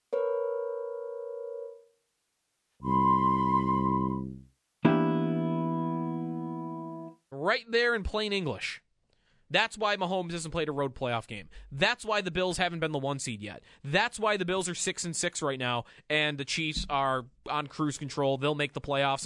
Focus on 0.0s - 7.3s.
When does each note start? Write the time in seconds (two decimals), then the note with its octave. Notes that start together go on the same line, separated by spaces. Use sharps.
0.13 A#4 B4 C#5
2.82 C2 B5 C6
4.85 E3 A#3 B3 D4 E4 G4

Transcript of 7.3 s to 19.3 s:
right there in plain English. That's why Mahomes hasn't played a road playoff game. That's why the Bills haven't been the one seed yet. That's why the Bills are six and six right now, and the Chiefs are on cruise control. They'll make the playoffs